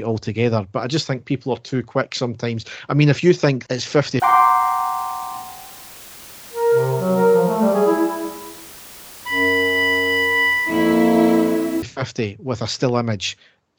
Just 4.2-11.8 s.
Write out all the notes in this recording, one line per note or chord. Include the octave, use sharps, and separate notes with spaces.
F#5 G5 A#5 C6 D6
A#4
C3
F#3
A#4
F3
A3
G3
G#4
E4
F#2 B5
F2 A#3 E4